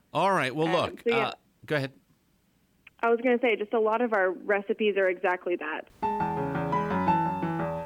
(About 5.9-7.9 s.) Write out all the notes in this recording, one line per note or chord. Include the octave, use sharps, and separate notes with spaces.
G#3 A5
E2 A5
C#3
E2
G#3 B5
F#2
E3 A5
F#2
E3
E2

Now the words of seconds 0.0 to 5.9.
All right. Well, Um, look. so yeah. uh, go ahead. I was going to say, just a lot of our recipes are exactly that.